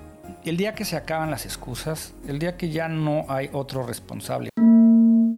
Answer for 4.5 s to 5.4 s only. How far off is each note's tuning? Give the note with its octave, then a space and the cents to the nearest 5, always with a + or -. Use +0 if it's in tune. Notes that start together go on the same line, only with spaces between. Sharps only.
A#3 -35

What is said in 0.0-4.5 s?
El día que se acaban las excusas, el día que ya no hay otro responsable